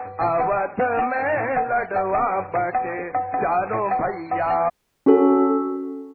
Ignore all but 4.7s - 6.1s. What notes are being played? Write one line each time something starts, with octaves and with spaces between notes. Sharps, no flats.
C#4 F#4 A4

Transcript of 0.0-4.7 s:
अवध में लडवा बटे चारों भैया